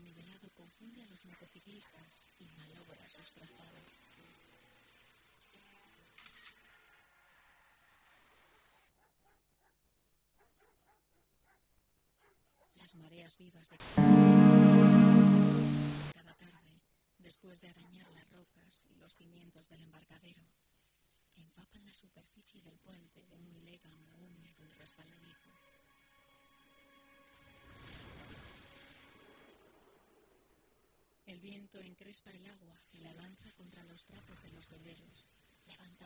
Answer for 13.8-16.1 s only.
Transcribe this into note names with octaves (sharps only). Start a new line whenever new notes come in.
D3 G3 G#3 A#3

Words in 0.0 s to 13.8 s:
nivelado confunde a los motociclistas y malogra sus trazados. Las mareas vivas de